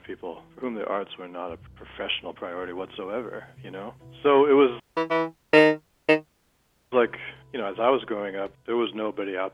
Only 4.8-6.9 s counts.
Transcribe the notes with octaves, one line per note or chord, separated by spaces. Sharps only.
E3
E3
D#3
D#3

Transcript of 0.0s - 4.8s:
people for whom the arts were not a professional priority whatsoever, you know. So it was